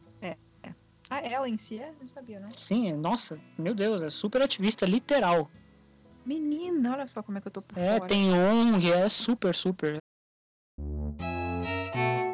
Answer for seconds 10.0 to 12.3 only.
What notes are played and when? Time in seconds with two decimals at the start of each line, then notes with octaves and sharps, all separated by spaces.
10.78 D2
11.19 F2 E5 G#5
11.62 F#2 A#4 E5
11.94 B2 A3 F#4 C#6